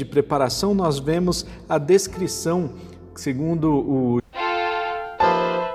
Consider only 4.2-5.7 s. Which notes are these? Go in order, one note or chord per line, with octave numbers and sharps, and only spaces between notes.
F4 A4 F5 G5
D#2 F3 A#3 B4 C5 E5 A5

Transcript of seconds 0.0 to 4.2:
de preparação, nós vemos a descrição segundo o